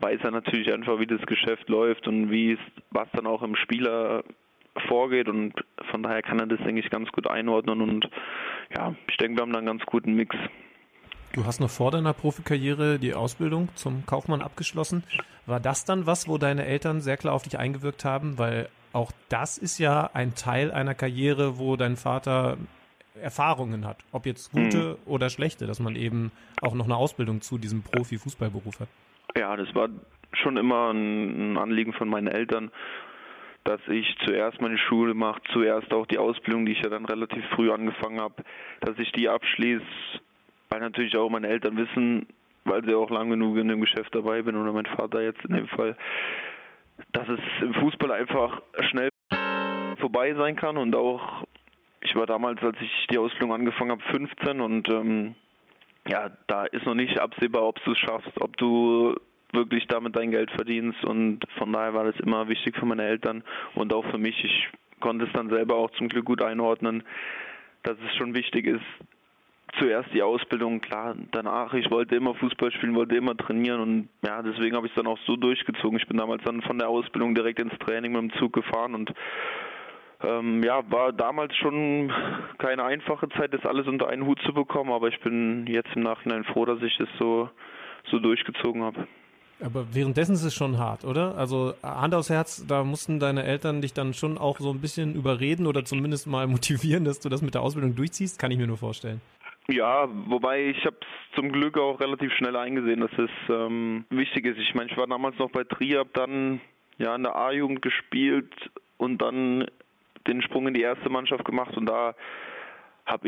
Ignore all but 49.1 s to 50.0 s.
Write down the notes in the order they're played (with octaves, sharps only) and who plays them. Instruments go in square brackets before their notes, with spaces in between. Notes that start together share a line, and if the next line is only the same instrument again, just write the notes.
[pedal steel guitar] G3 C#4 A4 A#4 C5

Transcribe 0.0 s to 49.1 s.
weiß er natürlich einfach, wie das Geschäft läuft und wie es, was dann auch im Spieler vorgeht und von daher kann er das, denke ich, ganz gut einordnen und ja, ich denke, wir haben da einen ganz guten Mix. Du hast noch vor deiner Profikarriere die Ausbildung zum Kaufmann abgeschlossen. War das dann was, wo deine Eltern sehr klar auf dich eingewirkt haben? Weil auch das ist ja ein Teil einer Karriere, wo dein Vater Erfahrungen hat. Ob jetzt gute mhm. oder schlechte, dass man eben auch noch eine Ausbildung zu diesem Profi-Fußballberuf hat. Ja, das war schon immer ein Anliegen von meinen Eltern dass ich zuerst meine Schule mache, zuerst auch die Ausbildung, die ich ja dann relativ früh angefangen habe, dass ich die abschließe, weil natürlich auch meine Eltern wissen, weil sie auch lang genug in dem Geschäft dabei bin oder mein Vater jetzt in dem Fall, dass es im Fußball einfach schnell